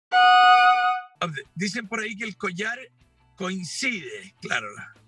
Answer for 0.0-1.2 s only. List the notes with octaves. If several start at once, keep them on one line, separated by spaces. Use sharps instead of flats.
F#5 D#6